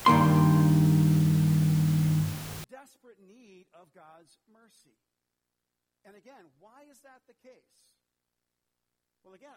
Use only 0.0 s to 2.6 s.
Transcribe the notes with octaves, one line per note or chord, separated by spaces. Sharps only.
G2 D#3 A#3 C6